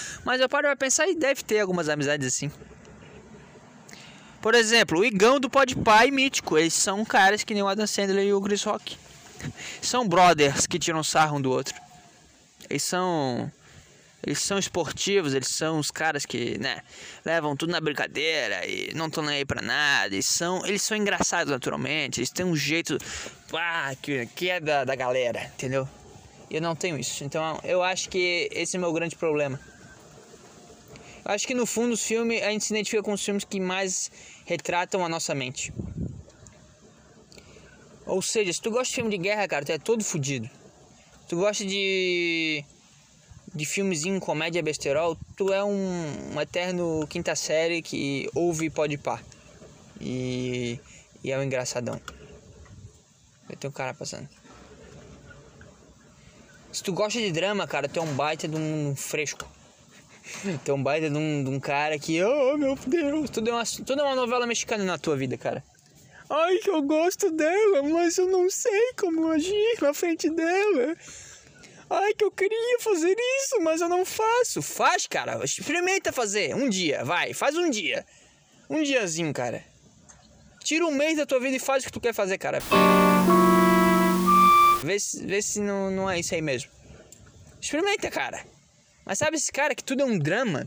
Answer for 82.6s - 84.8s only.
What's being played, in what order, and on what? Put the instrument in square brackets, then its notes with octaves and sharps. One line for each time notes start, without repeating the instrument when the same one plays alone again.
[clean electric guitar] F#3 A#3 C5 [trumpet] D4 [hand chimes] G4 D#5 C#6
[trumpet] E4 [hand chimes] F4 C#6
[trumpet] D6